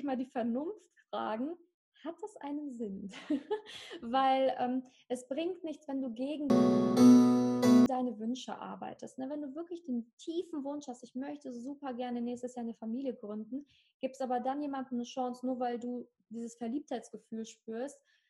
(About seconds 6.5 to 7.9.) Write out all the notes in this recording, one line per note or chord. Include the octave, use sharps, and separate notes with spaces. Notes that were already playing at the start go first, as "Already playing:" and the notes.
Already playing: C#2 B2 F#3 A3 F#4
B2 B3 A4
B2 A3 B4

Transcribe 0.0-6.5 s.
mal die Vernunft fragen, hat das einen Sinn? Weil ähm, es bringt nichts, wenn du gegen